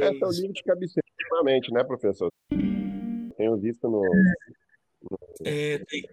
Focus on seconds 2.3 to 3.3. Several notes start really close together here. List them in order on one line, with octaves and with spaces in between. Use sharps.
D4 G3 C#4 A#3